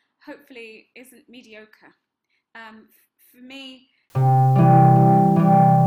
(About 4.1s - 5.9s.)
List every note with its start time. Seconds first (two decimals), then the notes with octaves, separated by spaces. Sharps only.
4.15 C3
4.55 E3 G3
4.96 C3
5.36 E3 G3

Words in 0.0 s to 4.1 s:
hopefully isn't mediocre. Um, for me,